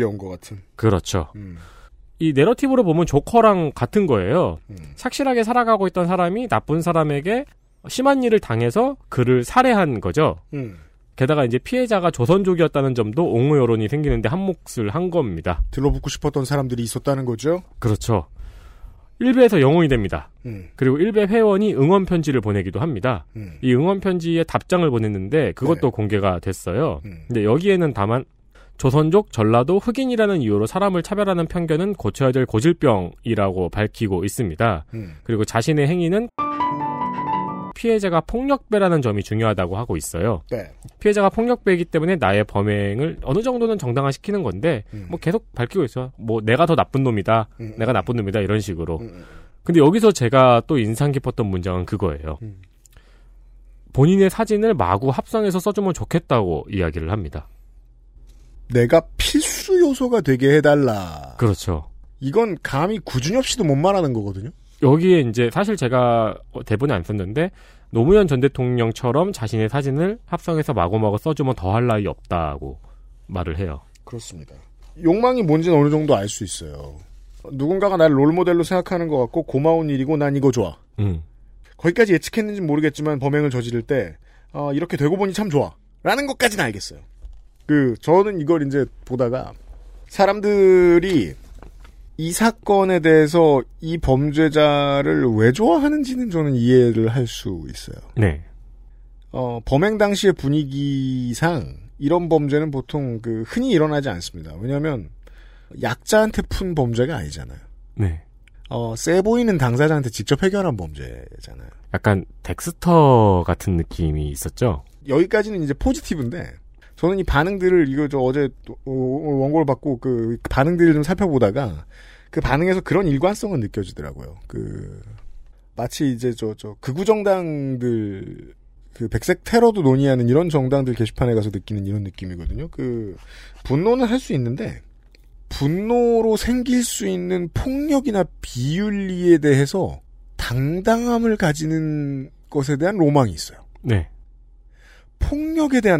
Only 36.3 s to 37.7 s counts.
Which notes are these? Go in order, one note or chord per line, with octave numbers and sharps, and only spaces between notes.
D4 D6
D4
B5
D3
A5
B3
F#3 B5
D3 B5
A5
F#3 B5
F#3 D6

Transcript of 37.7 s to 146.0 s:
피해자가 폭력배라는 점이 중요하다고 하고 있어요. 네. 피해자가 폭력배이기 때문에 나의 범행을 어느 정도는 정당화시키는 건데 음. 뭐 계속 밝히고 있어요. 뭐 내가 더 나쁜 놈이다. 음. 내가 나쁜 놈이다 이런 식으로. 근데 여기서 제가 또 인상 깊었던 문장은 그거예요. 음. 본인의 사진을 마구 합성해서 써주면 좋겠다고 이야기를 합니다. 내가 필수 요소가 되게 해달라. 그렇죠. 이건 감히 구준엽 씨도 못 말하는 거거든요. 여기에 이제 사실 제가 대본에 안 썼는데 노무현 전 대통령처럼 자신의 사진을 합성해서 마구마구 써주면 더할 나위 없다고 말을 해요. 그렇습니다. 욕망이 뭔지는 어느 정도 알수 있어요. 누군가가 나를 롤모델로 생각하는 것 같고 고마운 일이고 난 이거 좋아. 음. 거기까지 예측했는지 모르겠지만 범행을 저지를 때 어, 이렇게 되고 보니 참 좋아. 라는 것까지는 알겠어요. 그 저는 이걸 이제 보다가 사람들이 이 사건에 대해서 이 범죄자를 왜 좋아하는지는 저는 이해를 할수 있어요. 네. 어, 범행 당시의 분위기상 이런 범죄는 보통 그 흔히 일어나지 않습니다. 왜냐하면 약자한테 푼 범죄가 아니잖아요. 네. 어, 세 보이는 당사자한테 직접 해결한 범죄잖아요. 약간 덱스터 같은 느낌이 있었죠. 여기까지는 이제 포지티브인데 저는 이 반응들을 이거 저 어제 또, 어, 원고를 받고 그 반응들을 좀 살펴보다가 그 반응에서 그런 일관성은 느껴지더라고요. 그 마치 이제 저저 극우 정당들 그 백색 테러도 논의하는 이런 정당들 게시판에 가서 느끼는 이런 느낌이거든요. 그 분노는 할수 있는데 분노로 생길 수 있는 폭력이나 비윤리에 대해서 당당함을 가지는 것에 대한 로망이 있어요. 네. 폭력에 대한